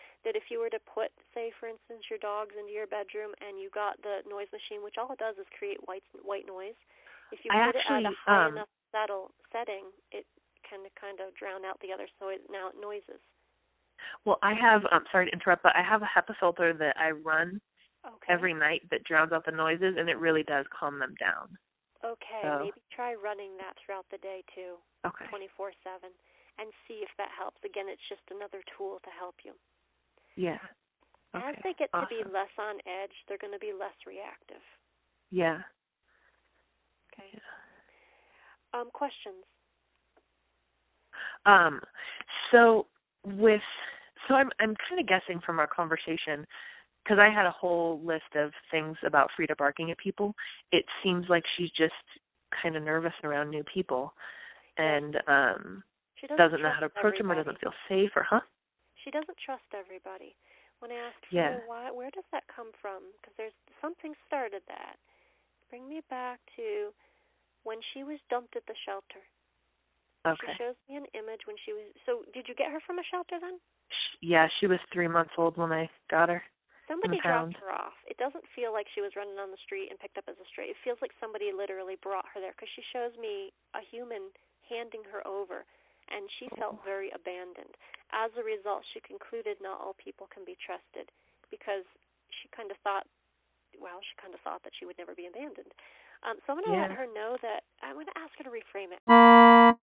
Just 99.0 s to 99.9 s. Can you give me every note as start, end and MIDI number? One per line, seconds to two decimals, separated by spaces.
99.09 99.70 58
99.09 99.70 83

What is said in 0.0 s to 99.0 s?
that if you were to put, say, for instance, your dogs into your bedroom and you got the noise machine, which all it does is create white white noise. If you I put actually, it at a high um, enough settle setting, it can kind of drown out the other, so it now it noises. Well, I have. I'm sorry to interrupt, but I have a HEPA filter that I run okay. every night that drowns out the noises, and it really does calm them down. Okay, so. maybe try running that throughout the day too, Okay. 24/7, and see if that helps. Again, it's just another tool to help you. Yeah. Okay. As they get awesome. to be less on edge, they're going to be less reactive. Yeah. Okay. Um, questions? Um, so with so I'm I'm kind of guessing from our conversation because I had a whole list of things about Frida barking at people. It seems like she's just kind of nervous around new people, and um, She doesn't, doesn't know how to approach them or everybody. doesn't feel safe or huh? She doesn't trust everybody. When I asked, Yeah. Frida, why, where does that come from? Because there's something started that. Bring me back to when she was dumped at the shelter. Okay. She shows me an image when she was. So, did you get her from a shelter then? Yeah, she was three months old when I got her. Somebody dropped her off. It doesn't feel like she was running on the street and picked up as a stray. It feels like somebody literally brought her there because she shows me a human handing her over, and she felt very abandoned. As a result, she concluded not all people can be trusted because she kind of thought, well, she kind of thought that she would never be abandoned. Um, so I'm going to Yeah. let her know that I'm going to ask her to reframe it.